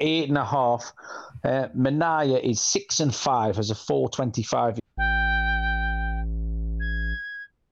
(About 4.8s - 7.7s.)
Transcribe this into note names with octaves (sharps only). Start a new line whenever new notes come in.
A1 G5
G#6